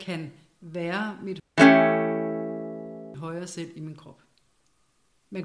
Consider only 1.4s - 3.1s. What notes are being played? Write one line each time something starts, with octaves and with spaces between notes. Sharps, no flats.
E3 A3 C#4 G4